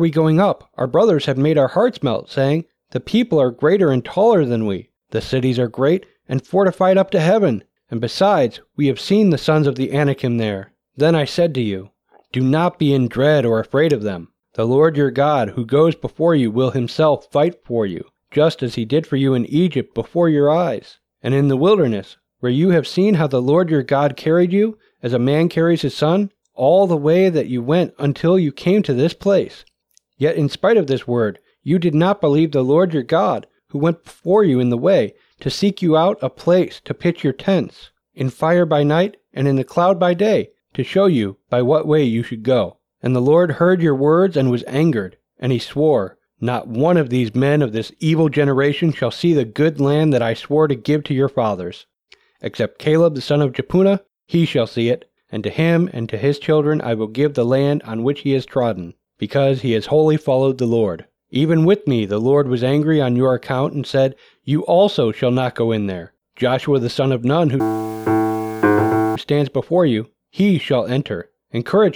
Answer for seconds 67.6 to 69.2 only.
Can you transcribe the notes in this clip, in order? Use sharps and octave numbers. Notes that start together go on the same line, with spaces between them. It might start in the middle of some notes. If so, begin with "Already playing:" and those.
Already playing: A2
A2
G#2
A2
A2